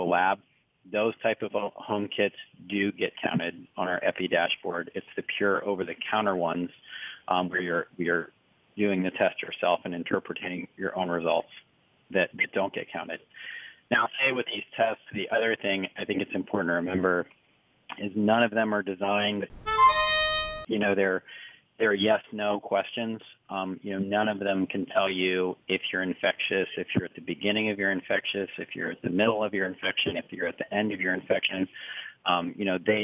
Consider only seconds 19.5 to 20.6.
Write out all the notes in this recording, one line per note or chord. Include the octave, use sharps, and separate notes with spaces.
A4
C6
D#5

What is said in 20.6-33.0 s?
You know, they're they're yes/no questions. Um, you know, none of them can tell you if you're infectious, if you're at the beginning of your infectious, if you're at the middle of your infection, if you're at the end of your infection. Um, you know, they